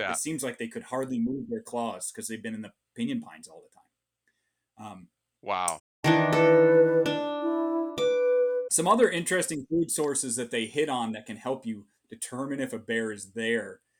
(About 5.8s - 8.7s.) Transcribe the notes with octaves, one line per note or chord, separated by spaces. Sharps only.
D#3 E3 D4 A5
A4 B4
D4
E4
B4 D6